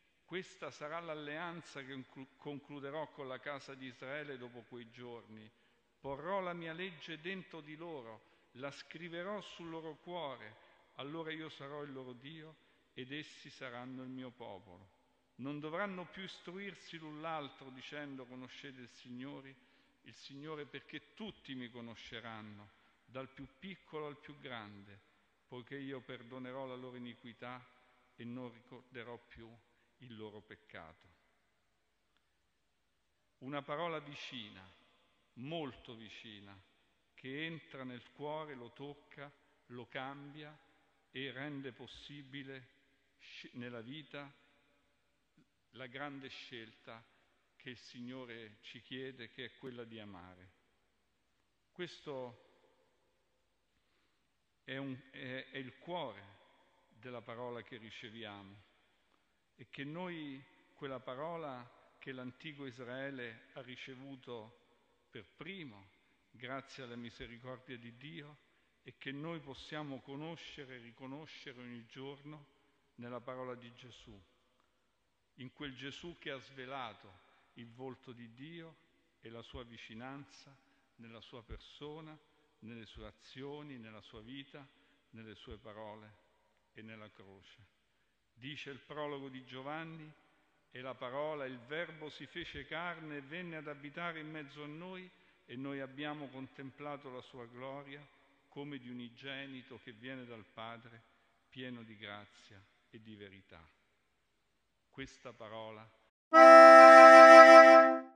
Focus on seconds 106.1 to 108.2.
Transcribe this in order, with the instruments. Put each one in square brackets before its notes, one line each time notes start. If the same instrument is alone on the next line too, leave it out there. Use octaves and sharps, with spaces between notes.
[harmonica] C4 E4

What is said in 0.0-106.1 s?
questa sarà l'alleanza che concluderò con la casa di Israele dopo quei giorni. Porrò la mia legge dentro di loro, la scriverò sul loro cuore allora io sarò il loro Dio ed essi saranno il mio popolo. Non dovranno più istruirsi l'un l'altro dicendo conoscete il Signore, il Signore perché tutti mi conosceranno, dal più piccolo al più grande, poiché io perdonerò la loro iniquità e non ricorderò più il loro peccato. Una parola vicina, molto vicina, che entra nel cuore, lo tocca, lo cambia e rende possibile nella vita la grande scelta che il Signore ci chiede, che è quella di amare. Questo è, un, è, è il cuore della parola che riceviamo e che noi quella parola che l'antico Israele ha ricevuto per primo, grazie alla misericordia di Dio, e che noi possiamo conoscere e riconoscere ogni giorno nella parola di Gesù, in quel Gesù che ha svelato il volto di Dio e la sua vicinanza nella sua persona, nelle sue azioni, nella sua vita, nelle sue parole e nella croce. Dice il prologo di Giovanni, e la parola, il Verbo si fece carne e venne ad abitare in mezzo a noi e noi abbiamo contemplato la sua gloria come di unigenito che viene dal Padre, pieno di grazia e di verità. Questa parola